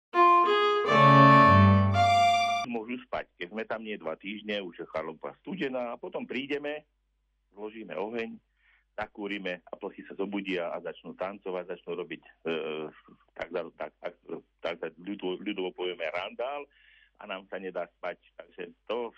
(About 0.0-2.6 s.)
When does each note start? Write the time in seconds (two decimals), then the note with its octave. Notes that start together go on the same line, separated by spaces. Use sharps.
0.13 F4
0.45 G#4
0.86 C#3 A3 C#4 D5
1.44 G2
1.94 F5 D6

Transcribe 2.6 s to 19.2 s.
môžu spať. Keď sme tam nie dva týždne, už je chalupa studená a potom prídeme, zložíme oheň, nakúrime a plchy sa zobudia a začnú tancovať, začnú robiť e, tak, tak, tak, tak, ľudovo povieme randál a nám sa nedá spať. Takže to